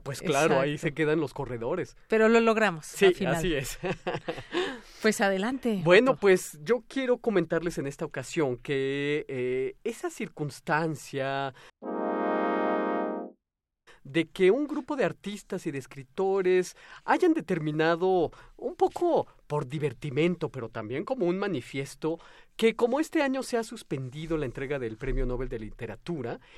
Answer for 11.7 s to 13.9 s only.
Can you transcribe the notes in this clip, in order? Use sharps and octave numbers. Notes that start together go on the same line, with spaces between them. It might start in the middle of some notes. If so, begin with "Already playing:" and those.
G3 G#3 A#3 C4 D#4 F4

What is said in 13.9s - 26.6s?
de que un grupo de artistas y de escritores hayan determinado un poco por divertimento, pero también como un manifiesto, que como este año se ha suspendido la entrega del Premio Nobel de Literatura,